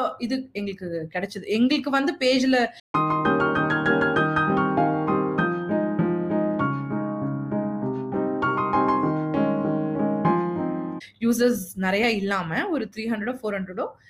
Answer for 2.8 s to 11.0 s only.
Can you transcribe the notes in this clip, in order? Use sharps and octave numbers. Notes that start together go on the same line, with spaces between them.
D#3 C6 D#6
C6 D#6
G3 A#3 C#4 D#6 G6
C#6 F6
D#3 D#6 G6
F6 G#6
G3 A#3 C#4 F6 G#6
F6 G#6
D#3 D#6 G6
D#6 G6
G3 C4
C#6 F6
D#3 F5 G#5
G3 C4 C6 D#6
F3 D#6 G6
G#3 D#4
F3
G#3 D#4
C#3 C#6 F6
G#3 D#4
C#3
G#3 D#4
C3
G3 C4 D#4
C3 C#6 F6
C6 D#6
G3 C4 D#4 G#5 C6
G#5 C6
D#3
G#3 C#4
D#3
G#3 C#4
F3 G#5 C6
C4 D#4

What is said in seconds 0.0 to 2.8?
இது எங்களுக்கு கிடைச்சது. எங்களுக்கு வந்து பேஜ்ல